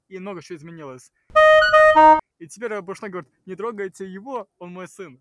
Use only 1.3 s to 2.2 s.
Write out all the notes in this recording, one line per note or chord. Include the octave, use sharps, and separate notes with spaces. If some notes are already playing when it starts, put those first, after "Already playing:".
D#5
F#6
D#5
D#4